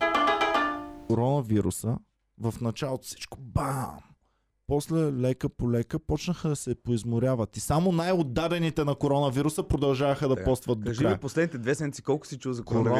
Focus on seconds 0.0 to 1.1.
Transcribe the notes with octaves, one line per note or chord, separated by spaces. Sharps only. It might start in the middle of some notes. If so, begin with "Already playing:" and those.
E4 G#4
D4 F4
E4 G#4
E4 G#4
D4 F4